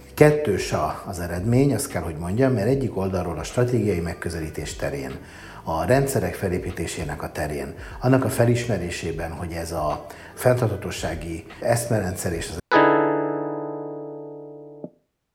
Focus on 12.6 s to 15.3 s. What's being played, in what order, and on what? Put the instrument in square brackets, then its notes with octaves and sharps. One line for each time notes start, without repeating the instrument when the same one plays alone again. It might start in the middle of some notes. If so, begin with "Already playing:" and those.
[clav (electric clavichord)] D3 D#4 E4 G#4 A4 B4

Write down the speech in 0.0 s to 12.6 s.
Kettős az eredmény, azt kell, hogy mondjam, mert egyik oldalról a stratégiai megközelítés terén, a rendszerek felépítésének a terén, annak a felismerésében, hogy ez a fenntarthatósági eszmerendszer és az